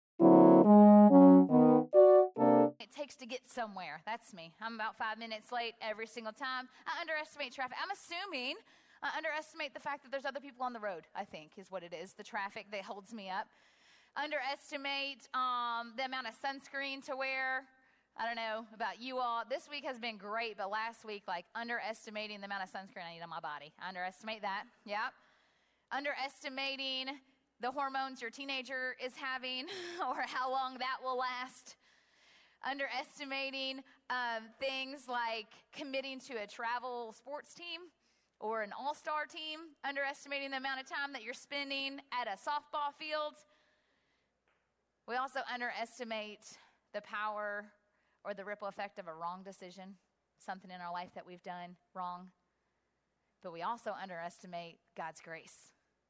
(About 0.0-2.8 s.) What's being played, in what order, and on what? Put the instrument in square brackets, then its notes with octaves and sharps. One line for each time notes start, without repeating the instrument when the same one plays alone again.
[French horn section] D3 F#3 A#3 C4 E4
G#3
F#3 C#4
D#3 B3
F#4 D5
C3 A#3 D4 A4